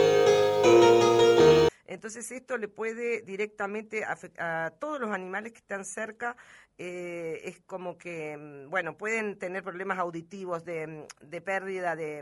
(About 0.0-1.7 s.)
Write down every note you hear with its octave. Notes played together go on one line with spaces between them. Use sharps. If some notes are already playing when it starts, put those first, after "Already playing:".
Already playing: G#2 D#3
G#4
A#2 B4
A#4
G#4
A#4
E2 D#3